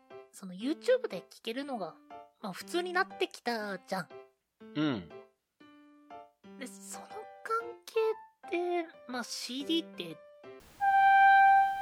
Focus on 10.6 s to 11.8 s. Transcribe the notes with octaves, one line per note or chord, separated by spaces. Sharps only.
G5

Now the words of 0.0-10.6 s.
その YouTube で聴けるのが、まあ普通になってきたじゃん。うん。で、その関係 って、まあ CD って、